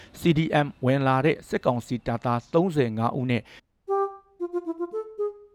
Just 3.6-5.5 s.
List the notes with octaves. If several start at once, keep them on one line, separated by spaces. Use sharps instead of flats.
G4
F4
F4
E4
F4
A4
G#4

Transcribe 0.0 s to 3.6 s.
CDM ဝင်လာတဲ့စစ်ကောင်စီတပ်သား35ဦးနဲ့